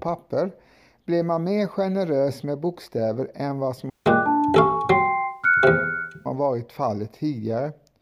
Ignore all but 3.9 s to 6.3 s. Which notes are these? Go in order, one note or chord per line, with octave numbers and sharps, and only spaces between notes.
A#2 G#3 G5 D6 F#6
D4 A5
A1 A4 F5 G#5 C#6
F#3 G5 C6 C7
F6 F#6 C#7
E2 C3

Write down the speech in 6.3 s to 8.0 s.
har varit fallet tidigare.